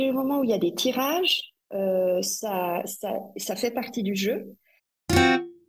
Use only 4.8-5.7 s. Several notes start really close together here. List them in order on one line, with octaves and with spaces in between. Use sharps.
F4 F#4 C4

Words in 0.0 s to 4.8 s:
du moment où il y a des tirages, euh, ça, ça, ça fait partie du jeu.